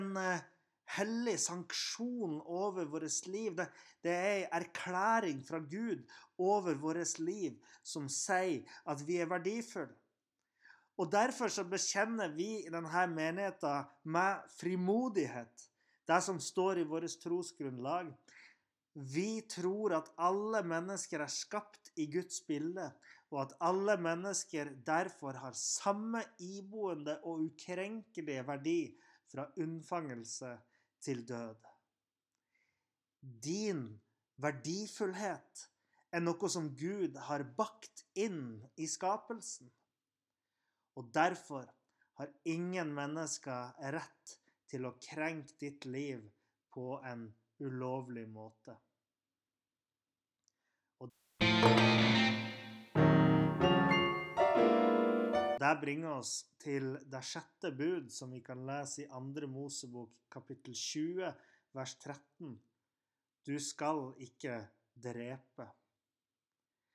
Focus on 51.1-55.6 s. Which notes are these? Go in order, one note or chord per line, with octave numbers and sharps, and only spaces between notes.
A2 F3 C5
A#2 A#3 A4 D5 D#7
A#3 G4 D#5
C#2 B2
C4 A#5
A#1 F2 D#3 F#3
D#1 C#3 F3 C#4 F#4 F7
C#6 C7 F7
F#4 D5 E5 F5 A#5
G#3 A#3 B3 D4 E4 F4
D5 F#5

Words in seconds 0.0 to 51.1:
en eh, hellig sanksjon over vårt liv. Det, det er en erklæring fra Gud over vårt liv som sier at vi er verdifulle. Og Derfor så bekjenner vi i denne menigheten med frimodighet det som står i vårt trosgrunnlag. Vi tror at alle mennesker er skapt i Guds bilde, og at alle mennesker derfor har samme iboende og ukrenkelige verdi fra unnfangelse til død. Din verdifullhet er noe som Gud har bakt inn i skapelsen. Og derfor har ingen mennesker rett til å krenke ditt liv på en ulovlig måte. Og